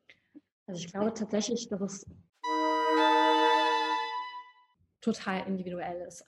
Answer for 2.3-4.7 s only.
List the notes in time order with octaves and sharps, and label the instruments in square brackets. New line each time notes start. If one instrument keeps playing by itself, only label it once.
[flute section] D#4 A#4 [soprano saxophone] B5
[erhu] A5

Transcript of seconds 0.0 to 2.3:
Also ich glaube tatsächlich, dass es